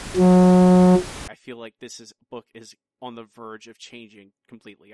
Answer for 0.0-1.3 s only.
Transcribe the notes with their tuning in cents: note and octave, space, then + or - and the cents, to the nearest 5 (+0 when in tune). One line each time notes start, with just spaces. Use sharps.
F#3 -30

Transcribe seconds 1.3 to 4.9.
I feel like this is book is on the verge of changing completely.